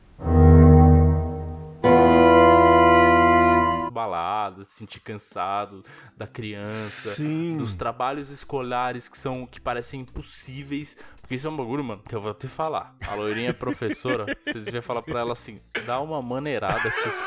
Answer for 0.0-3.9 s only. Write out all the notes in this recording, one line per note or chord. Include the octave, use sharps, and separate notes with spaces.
E2 D#3
E2 B3 F4 B5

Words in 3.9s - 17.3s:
balada, se sentir cansado da criança, Sim. dos trabalhos escolares que são que parecem impossíveis, porque isso é um bagulho, mano, que eu vou te falar. A loirinha é professora, você devia falar pra ela assim: dá uma maneirada que os